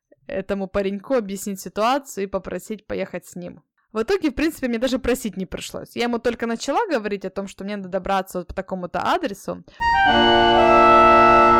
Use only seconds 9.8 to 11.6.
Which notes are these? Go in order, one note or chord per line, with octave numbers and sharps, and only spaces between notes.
A#5
G5
A#2 A#3 D4 F#5
E5